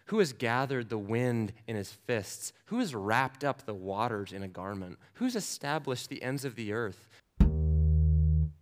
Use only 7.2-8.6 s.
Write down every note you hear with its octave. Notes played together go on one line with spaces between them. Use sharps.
D#2